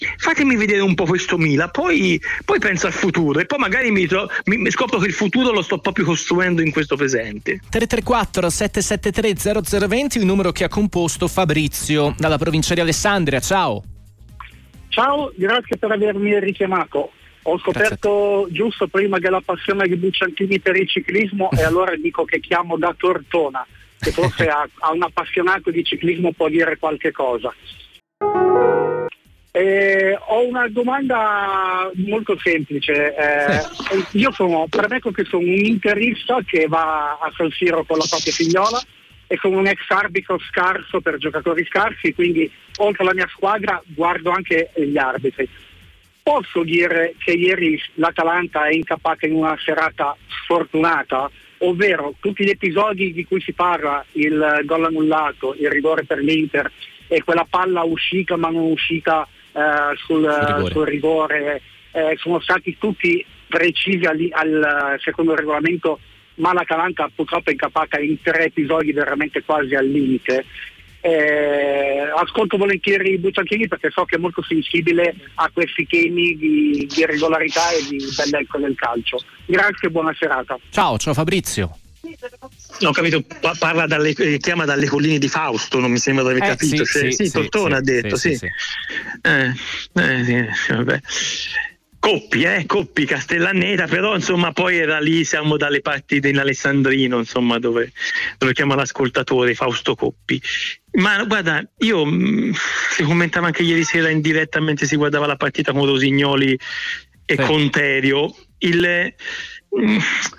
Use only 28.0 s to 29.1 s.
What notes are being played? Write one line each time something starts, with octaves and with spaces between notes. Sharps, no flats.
G#4
F#4
G#4
B4
A#4